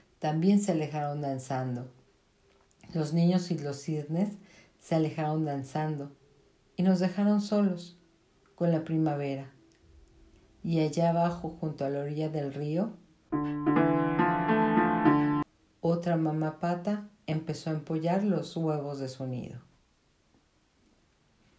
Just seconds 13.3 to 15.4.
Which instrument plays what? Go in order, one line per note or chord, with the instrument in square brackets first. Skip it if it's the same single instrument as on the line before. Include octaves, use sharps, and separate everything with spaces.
[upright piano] D3
D3
E3
F3
A3
F3
D3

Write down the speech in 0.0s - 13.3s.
también se alejaron danzando. Los niños y los cisnes se alejaron danzando y nos dejaron solos con la primavera y allá abajo, junto a la orilla del río,